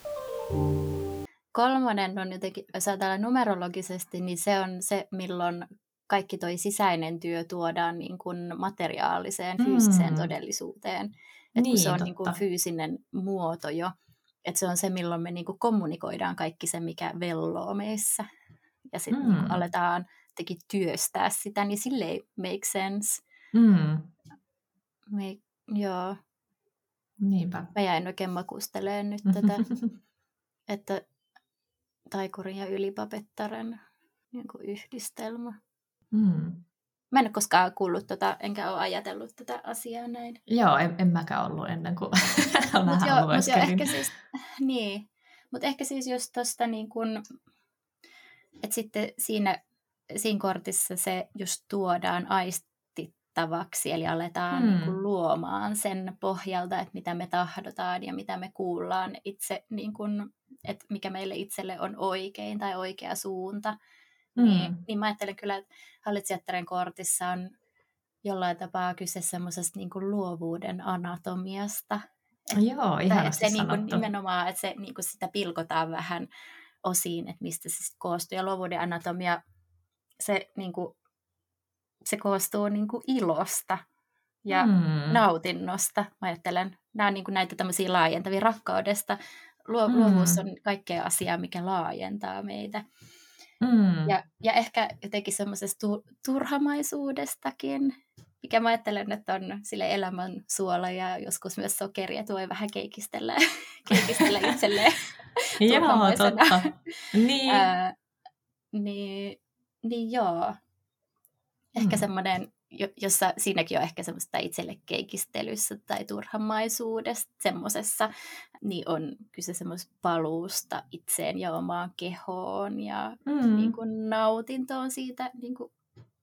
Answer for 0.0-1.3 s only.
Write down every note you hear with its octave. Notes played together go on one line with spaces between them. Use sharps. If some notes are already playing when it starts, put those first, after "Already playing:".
D5
C5
A#4
A4
F2 D3 A3 D4 G4
G4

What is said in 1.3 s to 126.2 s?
kolmonen on jotenkin, jos ajatellaan numerologisesti, niin se on se, milloin kaikki toi sisäinen työ tuodaan niin kuin materiaaliseen, fyysiseen mm. todellisuuteen. Et niin, kun se on niin kuin fyysinen muoto jo, että se on se, milloin me niin kuin kommunikoidaan kaikki se, mikä velloo meissä. Ja sitten mm. niin aletaan jotenkin työstää sitä, niin sille ei make sense. Mm. Me, joo. Niinpä. Mä jäin oikein makusteleen nyt tätä, että taikurin ja ylipapettaren niin yhdistelmä. Mm. Mä en ole koskaan kuullut tota, enkä ole ajatellut tätä asiaa näin. Joo, en, en mäkään ollut ennen kuin mut joo, mut jo, ehkä siis, niin. Mutta ehkä siis just tuosta niin kun, että sitten siinä, siinä kortissa se just tuodaan aistittavaksi, eli aletaan hmm. niin luomaan sen pohjalta, että mitä me tahdotaan ja mitä me kuullaan itse, niin kun, että mikä meille itselle on oikein tai oikea suunta. Mm. Niin, niin mä ajattelen kyllä, että hallitsijattaren kortissa on jollain tapaa kyse semmoisesta niin luovuuden anatomiasta. Että, Joo, ihan se niin kuin, nimenomaan, että se niin kuin sitä pilkotaan vähän osiin, että mistä se koostuu. Ja luovuuden anatomia, se, niin kuin, se koostuu niin kuin ilosta ja mm. nautinnosta. Mä ajattelen, nämä on niin kuin näitä tämmöisiä laajentavia rakkaudesta. Luo, mm. Luovuus on kaikkea asiaa, mikä laajentaa meitä. Mm. Ja, ja ehkä jotenkin semmoisesta tu- turhamaisuudestakin, mikä mä ajattelen, että on sille elämän suola ja joskus myös sokeri, että voi vähän keikistellä, keikistellä itselleen Joo, totta. niin. Ää, niin, niin joo. Ehkä mm. semmoinen jossa siinäkin on ehkä semmoista itselle keikistelyssä tai turhamaisuudesta semmoisessa, niin on kyse semmoista paluusta itseen ja omaan kehoon ja mm. niin kuin nautintoon siitä niin kuin